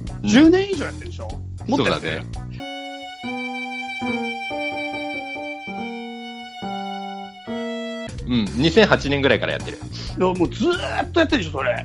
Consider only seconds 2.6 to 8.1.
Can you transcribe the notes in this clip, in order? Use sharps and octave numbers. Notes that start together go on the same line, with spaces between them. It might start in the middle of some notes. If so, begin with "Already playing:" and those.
Already playing: C#4 F#5
B3 G5
B3
A#3
D4
D4
D4
C#4
D4
G3
A#3 F#5
G3
A#3 E5